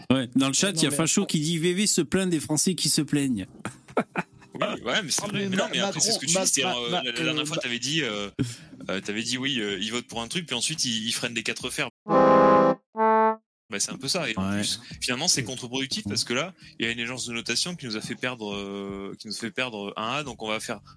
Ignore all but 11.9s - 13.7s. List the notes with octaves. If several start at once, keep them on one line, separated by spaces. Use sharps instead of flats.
E3 G3 G#3 C4
A3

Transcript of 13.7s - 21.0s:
Bah, c'est un peu ça. Et en Ouais. plus, finalement, c'est contre-productif parce que là, il y a une agence de notation qui nous a fait perdre, euh, qui nous fait perdre un A, donc on va faire,